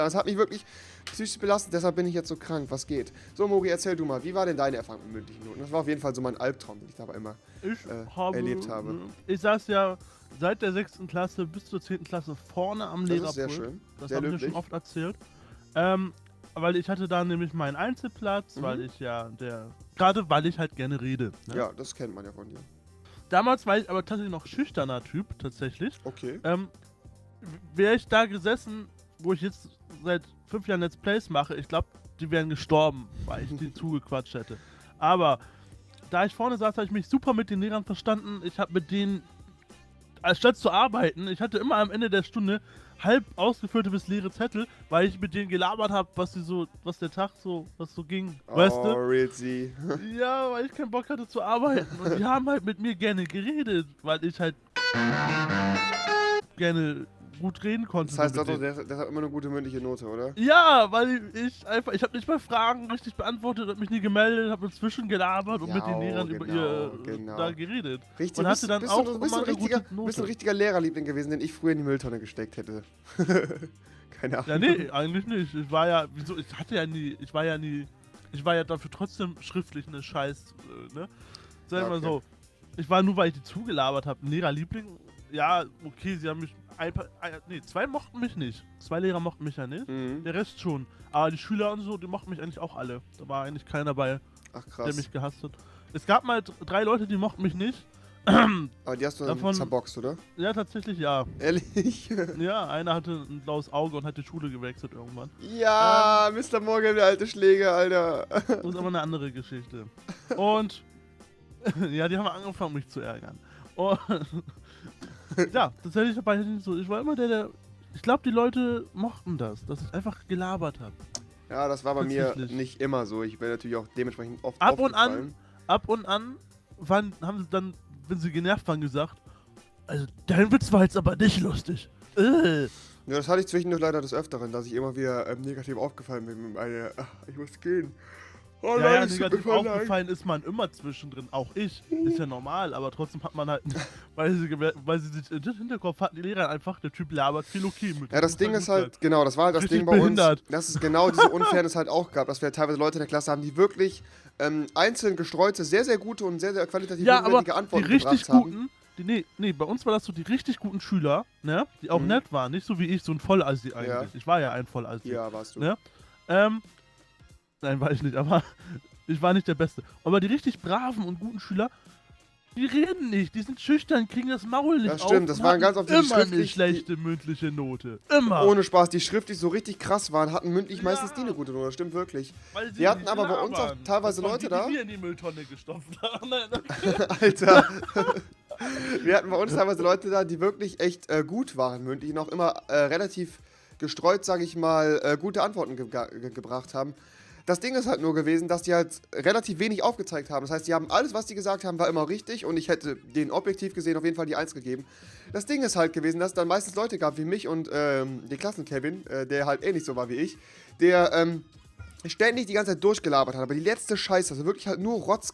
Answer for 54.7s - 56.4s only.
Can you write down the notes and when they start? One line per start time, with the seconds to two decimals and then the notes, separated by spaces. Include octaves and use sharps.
54.77 B4
54.95 A#2
55.11 D2
55.28 D#3
55.50 G2
55.76 A4
55.93 F5
56.08 G#4